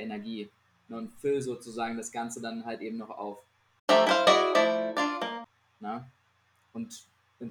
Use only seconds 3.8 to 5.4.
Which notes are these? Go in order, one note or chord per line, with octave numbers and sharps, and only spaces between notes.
F3 A3 G4 E5 A#5
E4 C5 F5
E4 F#4 G#4 D5 D#5
F3 A3 E4 D5
D4 F4 D5
A#3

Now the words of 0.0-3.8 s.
Energie. Ne, und fülle sozusagen das Ganze dann halt eben noch auf.